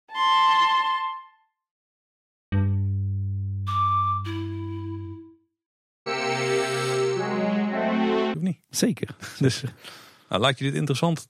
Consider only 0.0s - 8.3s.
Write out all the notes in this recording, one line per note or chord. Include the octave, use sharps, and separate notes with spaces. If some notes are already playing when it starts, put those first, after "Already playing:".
A5 C6
G2
D6
E4
C3 A#3 G4 E6 C#7
F#3 G#3
A3 C4 F#4